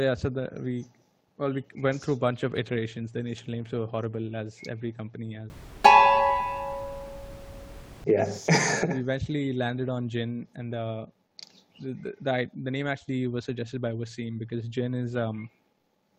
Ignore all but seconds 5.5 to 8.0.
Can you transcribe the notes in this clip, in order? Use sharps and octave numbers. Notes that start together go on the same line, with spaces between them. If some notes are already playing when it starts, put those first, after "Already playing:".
C#5 G#5 A5 B5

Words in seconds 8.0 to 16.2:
Yeah. we eventually landed on Jin, and uh, the the, the the name actually was suggested by Wasim because Jin is um